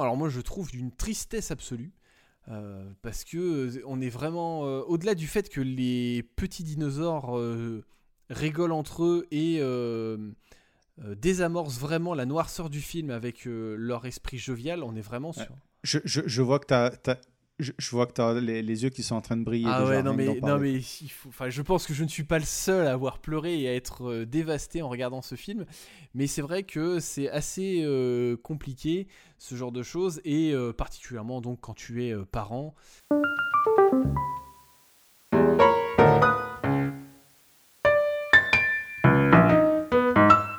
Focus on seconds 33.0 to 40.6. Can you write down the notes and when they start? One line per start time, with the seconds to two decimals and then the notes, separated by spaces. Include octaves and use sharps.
33.11 D4
33.24 F6
33.39 F6
33.54 D6
33.67 A4
33.78 G4
33.92 C4
34.05 C#2
34.17 B5
35.32 E2 G3 G#3
35.59 A#4 C#5 A#5 B5
35.98 D2 A2 D3 D#3 D#4 A#4
36.22 B4 D#6 F#6
36.64 C#2
37.85 D5
38.33 A6
38.53 D7
39.04 C#2
39.33 A#1
39.49 D#4
39.92 B3
40.16 G#2
40.30 E6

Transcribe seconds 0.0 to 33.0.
Alors moi je trouve d'une tristesse absolue. Parce que on est vraiment au-delà du fait que les petits dinosaures rigolent entre eux et désamorcent vraiment la noirceur du film avec leur esprit jovial, on est vraiment sur, je, je, je, vois que tu as, je, vois que tu as les, les, yeux qui sont en train de briller. Ah ouais, non mais, non mais il faut, je pense que je ne suis pas le seul à avoir pleuré et à être euh, dévasté en regardant ce film. Mais c'est vrai que c'est assez euh, compliqué, ce genre de choses. Et euh, particulièrement donc quand tu es parent.